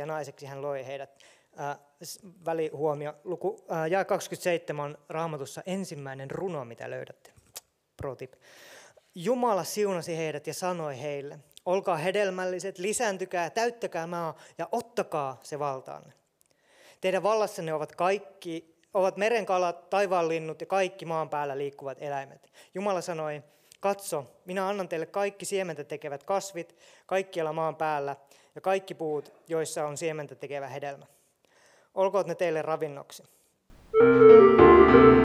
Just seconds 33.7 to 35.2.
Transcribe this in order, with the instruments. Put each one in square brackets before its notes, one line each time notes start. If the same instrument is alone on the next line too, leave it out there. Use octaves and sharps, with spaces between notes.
[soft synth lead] A4
[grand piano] C3 [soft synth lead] A#4
[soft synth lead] A4
[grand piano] A#3
[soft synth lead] G4
G4
[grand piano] D2 [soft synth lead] F4
[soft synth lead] G4
[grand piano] C3
[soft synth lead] A#4
A4